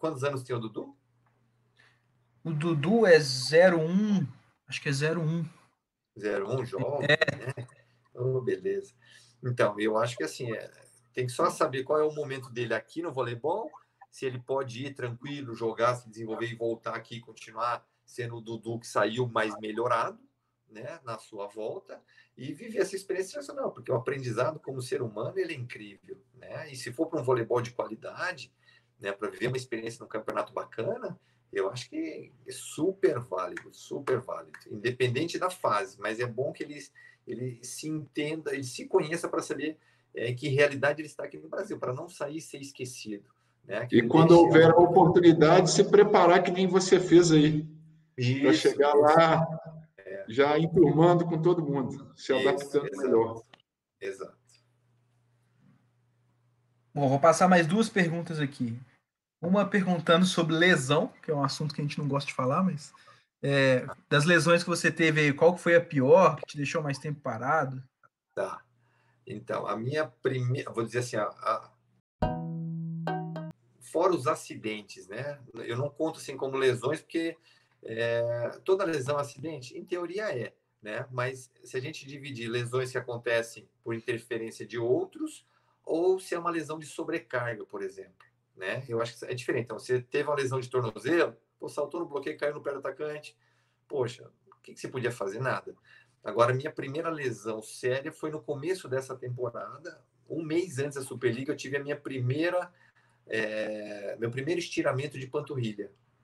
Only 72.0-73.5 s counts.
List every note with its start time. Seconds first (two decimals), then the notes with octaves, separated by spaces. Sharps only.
72.22 E3 B3 D#4
73.07 D#4 F#4
73.36 D#4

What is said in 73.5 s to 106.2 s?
fora os acidentes, né? Eu não conto assim como lesões, porque é, toda lesão é acidente, em teoria é, né? Mas se a gente dividir lesões que acontecem por interferência de outros, ou se é uma lesão de sobrecarga, por exemplo né? Eu acho que é diferente. Então, você teve uma lesão de tornozelo, pô, saltou no bloqueio, caiu no pé do atacante. Poxa, o que, que você podia fazer? Nada. Agora, minha primeira lesão séria foi no começo dessa temporada. Um mês antes da Superliga, eu tive a minha primeira, é, meu primeiro estiramento de panturrilha,